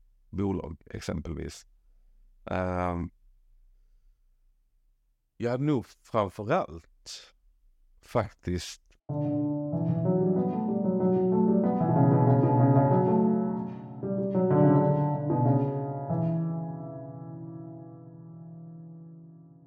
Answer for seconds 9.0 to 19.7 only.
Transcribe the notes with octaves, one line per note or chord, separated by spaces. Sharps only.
D3
D3
E3
E3
F#3
G3
B3
A3
G3
F#3
F#3
F#3
A3
G3
B3
E3
B2
C#3
B2
C#3
B2
C#3
C#3
F#3
A3
G3
G3
F#3
D3
C#3
D3
D3
B2
C#3
E3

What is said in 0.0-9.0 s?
bolag exempelvis. Ehm, um, jag hade nog framförallt faktiskt